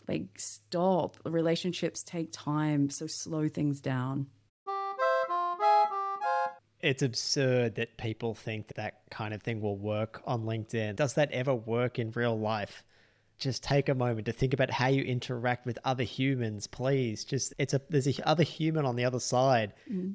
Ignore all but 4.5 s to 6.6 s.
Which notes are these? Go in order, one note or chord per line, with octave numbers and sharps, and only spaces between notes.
G4
C5 E5
F4
G#4 E5 G#5
G4
C5 F5 G#5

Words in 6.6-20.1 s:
It's absurd that people think that that kind of thing will work on LinkedIn. Does that ever work in real life? Just take a moment to think about how you interact with other humans, please. Just it's a there's a other human on the other side mm.